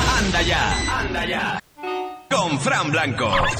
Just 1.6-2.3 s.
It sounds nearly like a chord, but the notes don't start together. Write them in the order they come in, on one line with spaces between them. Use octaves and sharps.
D4 F#4 D#4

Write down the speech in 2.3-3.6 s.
Con Fran Blanco.